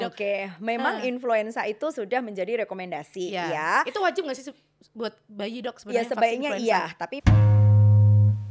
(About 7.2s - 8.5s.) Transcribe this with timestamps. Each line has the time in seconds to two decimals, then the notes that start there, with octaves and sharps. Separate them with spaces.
7.26 G#2